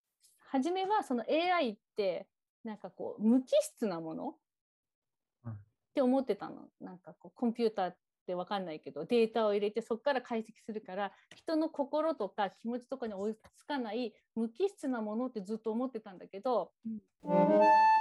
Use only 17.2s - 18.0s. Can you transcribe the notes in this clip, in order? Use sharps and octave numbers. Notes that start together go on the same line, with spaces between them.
F3 G3 D4
G#3 D#4
A5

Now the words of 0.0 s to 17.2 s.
初めはその AI って なんかこう無機質なもの、うん、って思ってたの。なんかこうコンピューターって分かんないけどデータを入れてそこから解析するから人の心とか気持ちとかに追いつかない無機質なものってずっと思ってたんだけど、うん、